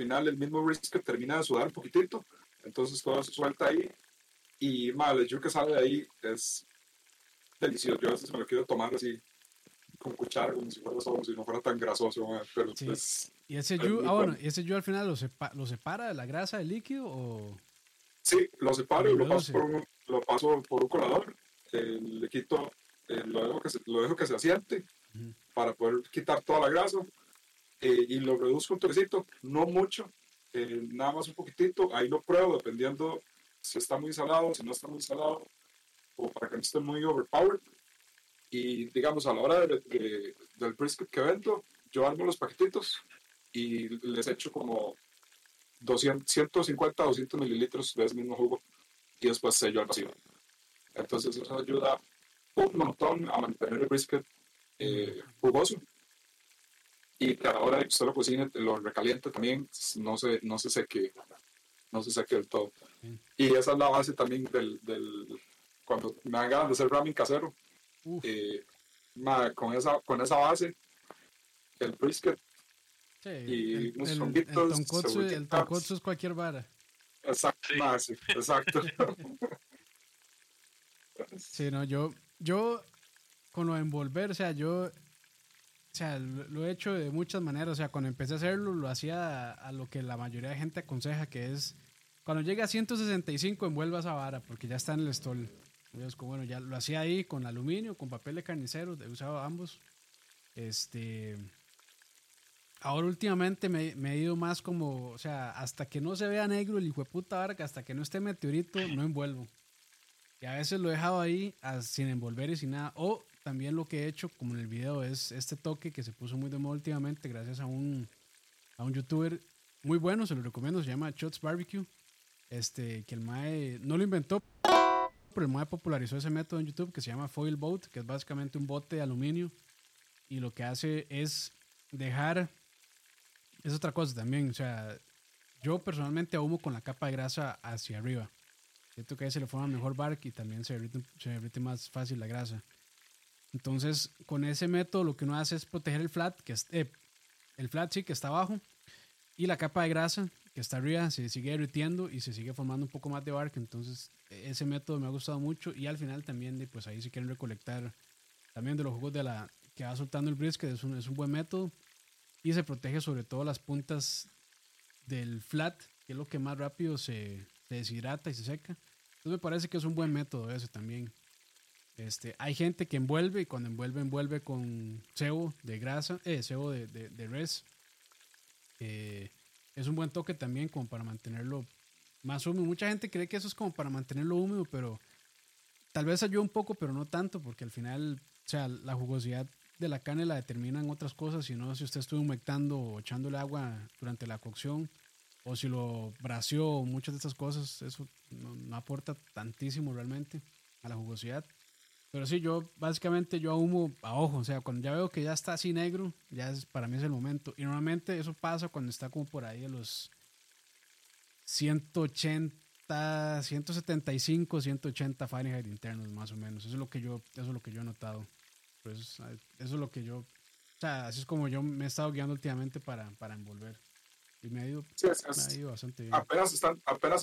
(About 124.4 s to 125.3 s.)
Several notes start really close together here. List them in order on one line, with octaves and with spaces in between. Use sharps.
G#4 F#4 E4 C5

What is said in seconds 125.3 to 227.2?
pero el MAE popularizó ese método en YouTube que se llama Foil Boat, que es básicamente un bote de aluminio. Y lo que hace es dejar. Es otra cosa también, o sea, yo personalmente ahumo con la capa de grasa hacia arriba. Siento que ahí se le forma mejor bark y también se derrite, se derrite más fácil la grasa. Entonces, con ese método lo que uno hace es proteger el flat, que es, eh, el flat sí que está abajo, y la capa de grasa está arriba se sigue derritiendo y se sigue formando un poco más de bark. Entonces, e- ese método me ha gustado mucho. Y al final también, pues ahí si quieren recolectar también de los jugos de la que va soltando el brisket, es un, es un buen método. Y se protege sobre todo las puntas del flat, que es lo que más rápido se, se deshidrata y se seca. Entonces me parece que es un buen método ese también. Este, hay gente que envuelve y cuando envuelve, envuelve con cebo de grasa, eh, cebo de, de, de res. Eh, es un buen toque también como para mantenerlo más húmedo. Mucha gente cree que eso es como para mantenerlo húmedo, pero tal vez ayuda un poco, pero no tanto, porque al final, o sea, la jugosidad de la carne la determinan otras cosas, si no, si usted estuvo humectando o echándole agua durante la cocción, o si lo bració, muchas de estas cosas, eso no aporta tantísimo realmente a la jugosidad. Pero sí, yo básicamente yo ahumo a ojo, o sea, cuando ya veo que ya está así negro, ya es, para mí es el momento. Y normalmente eso pasa cuando está como por ahí a los 180, 175, 180 Fahrenheit internos más o menos. Eso es lo que yo, eso es lo que yo he notado. Pues eso es lo que yo, o sea, así es como yo me he estado guiando últimamente para, para envolver. Y me ha ido, Sí, es- me ha ido bastante bien. apenas están apenas